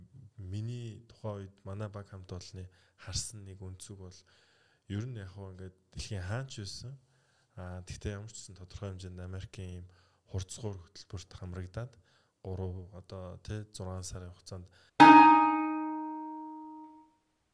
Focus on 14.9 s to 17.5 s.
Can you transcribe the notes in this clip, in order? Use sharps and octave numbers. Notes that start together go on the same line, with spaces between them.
D#4 G#5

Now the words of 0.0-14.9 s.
миний тухайн үед манай баг хамт олонны харсан нэг өнцөг бол ер нь яг хуу ингээд дэлхийн хаанч байсан. Аа тэгтээ ямар ч гэсэн тодорхой хэмжээнд Америкийн ийм хурцсуур хөтөлбөрт хамрагдаад 3 одоо тий 6 сарын хугацаанд